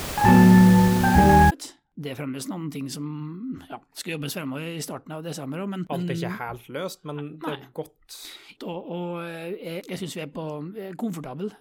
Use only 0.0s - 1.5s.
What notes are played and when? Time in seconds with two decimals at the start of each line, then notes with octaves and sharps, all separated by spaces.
0.18 G#5
0.24 A2 F#3 B3 A5
1.04 G5
1.14 D#2 D#3 G3 G#5
1.29 G#5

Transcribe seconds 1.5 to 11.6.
ut. Det er fremdeles noen ting som ja, skal jobbes fremover i starten av desember òg, men, Alt er ikke helt løst, men det er godt. og, og eh, jeg, jeg syns vi er på eh, komfortable.